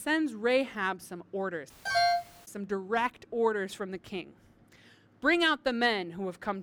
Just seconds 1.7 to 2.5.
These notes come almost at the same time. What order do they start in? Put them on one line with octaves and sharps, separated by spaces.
G5 C#6 F5